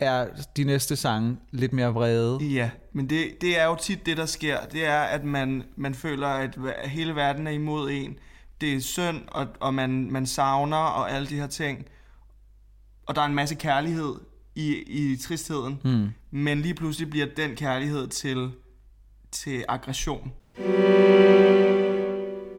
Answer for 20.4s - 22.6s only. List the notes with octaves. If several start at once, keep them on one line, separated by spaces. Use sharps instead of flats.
F#3 G3 B3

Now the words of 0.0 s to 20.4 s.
er de næste sange lidt mere vrede. Ja, men det, det er jo tit det, der sker. Det er, at man, man føler, at hele verden er imod en. Det er synd, og, og man, man savner, og alle de her ting. Og der er en masse kærlighed i, i tristheden. Mm. Men lige pludselig bliver den kærlighed til, til aggression.